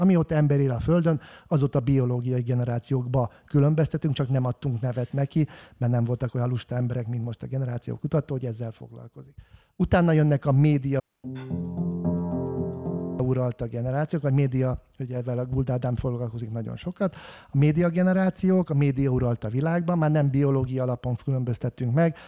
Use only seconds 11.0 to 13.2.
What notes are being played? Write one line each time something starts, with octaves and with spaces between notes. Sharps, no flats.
C3
F2
F3
F2
C3
F2
F3